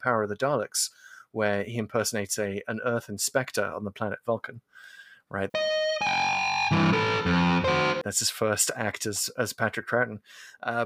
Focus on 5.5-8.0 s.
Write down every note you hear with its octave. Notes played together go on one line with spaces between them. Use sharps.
D#5
G5 G#5
G2 E3
A4 B4
F2
F#4 C5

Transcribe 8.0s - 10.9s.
that's his first act as as Patrick Troughton. Uh,